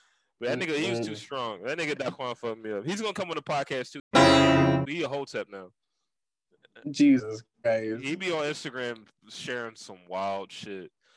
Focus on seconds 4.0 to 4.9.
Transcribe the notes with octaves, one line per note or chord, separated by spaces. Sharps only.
F2 C#3 C4 E4 F4